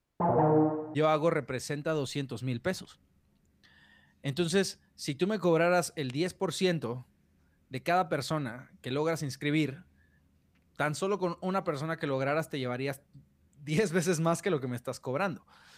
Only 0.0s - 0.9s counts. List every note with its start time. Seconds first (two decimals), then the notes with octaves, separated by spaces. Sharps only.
0.20 F3
0.29 B2
0.38 D#3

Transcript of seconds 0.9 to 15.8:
yo hago representa 200 mil pesos. Entonces, si tú me cobraras el 10% de cada persona que logras inscribir, tan solo con una persona que lograras te llevarías 10 veces más que lo que me estás cobrando.